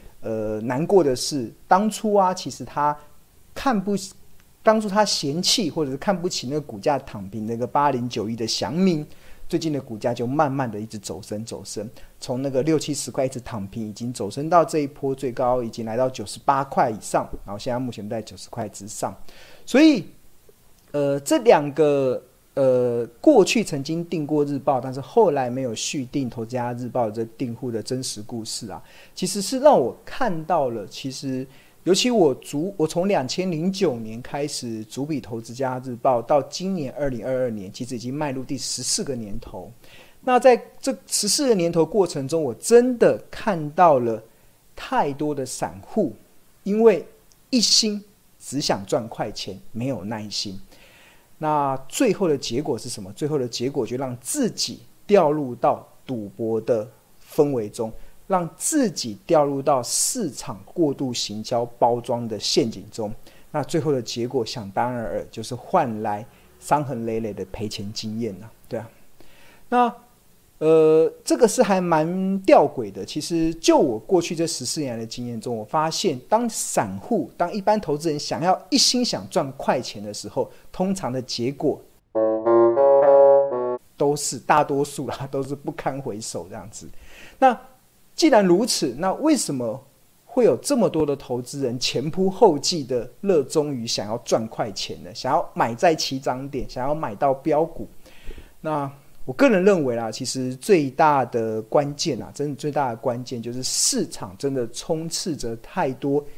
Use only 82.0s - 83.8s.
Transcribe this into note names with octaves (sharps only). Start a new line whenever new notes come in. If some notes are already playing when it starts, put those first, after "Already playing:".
A2
A#2
C#3
D3
C#3
B2